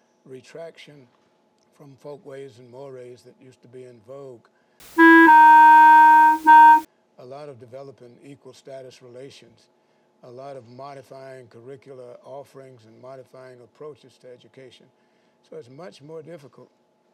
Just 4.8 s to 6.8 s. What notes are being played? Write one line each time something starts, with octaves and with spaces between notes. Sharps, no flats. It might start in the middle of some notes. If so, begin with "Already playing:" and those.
E4
D#4
D#4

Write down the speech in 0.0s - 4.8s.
retraction from folkways and mores that used to be in vogue,